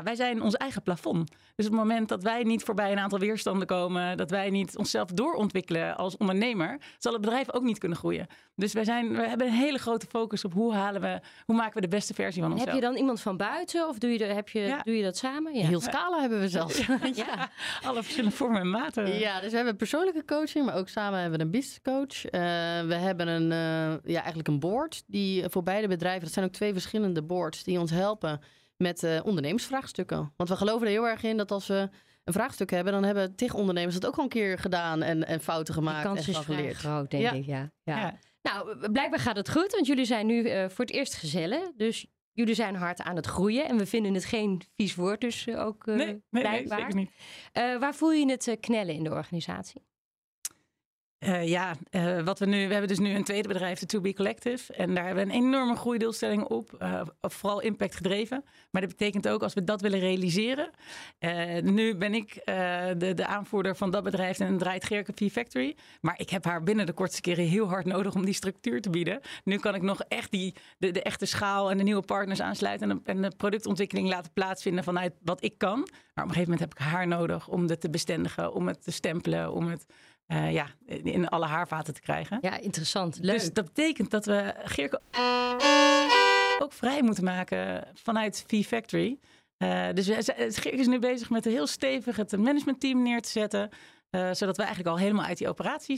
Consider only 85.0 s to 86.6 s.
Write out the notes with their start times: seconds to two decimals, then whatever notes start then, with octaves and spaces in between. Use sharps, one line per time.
85.14 B3
85.60 D4 C#5
86.08 G4 B4